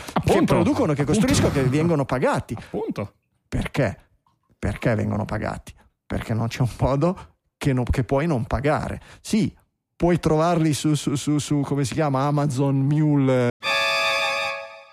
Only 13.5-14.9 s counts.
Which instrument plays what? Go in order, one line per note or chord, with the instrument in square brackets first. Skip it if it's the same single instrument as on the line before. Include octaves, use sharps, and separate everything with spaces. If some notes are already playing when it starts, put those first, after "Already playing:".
[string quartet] C#5 E5 G#5 A5 D6 D#6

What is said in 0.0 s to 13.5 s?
che Appunto, producono, che appunto. costruiscono, che vengono pagati. appunto Perché? Perché vengono pagati? Perché non c'è un modo che, non- che puoi non pagare. Sì, puoi trovarli su, su- su- su, come si chiama Amazon Mule